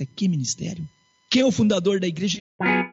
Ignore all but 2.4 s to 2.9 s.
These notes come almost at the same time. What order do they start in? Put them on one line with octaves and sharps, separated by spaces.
F#3 F4 B3 G#4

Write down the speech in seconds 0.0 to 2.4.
a que ministério? Quem é o fundador da igreja